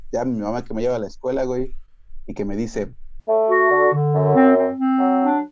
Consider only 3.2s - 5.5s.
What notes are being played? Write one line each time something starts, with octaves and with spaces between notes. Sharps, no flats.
A3
F#4
D3
D3
F#2
C4
C4
C4
F#3
D4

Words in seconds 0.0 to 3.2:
Ya mi mamá que me lleva a la escuela, güey, y que me dice,